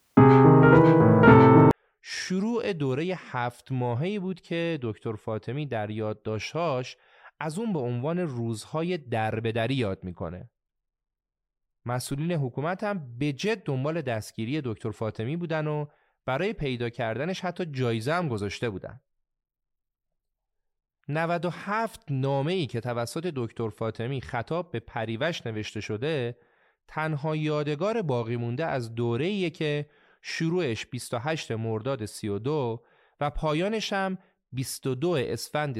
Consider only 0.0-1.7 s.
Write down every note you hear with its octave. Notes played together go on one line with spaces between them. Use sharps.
C3 G#4
D#3
A#4
E3 B4
A2
A#4
C3 A4
D#3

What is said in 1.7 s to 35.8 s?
شروع دوره هفت ماهی بود که دکتر فاطمی در یادداشتهاش از اون به عنوان روزهای دربدری یاد می‌کنه. مسئولین حکومت هم به جد دنبال دستگیری دکتر فاطمی بودن و برای پیدا کردنش حتی جایزه هم گذاشته بودن. 97 نامه ای که توسط دکتر فاطمی خطاب به پریوش نوشته شده تنها یادگار باقی مونده از دوره که شروعش 28 مرداد 32 و پایانش هم 22 اسفند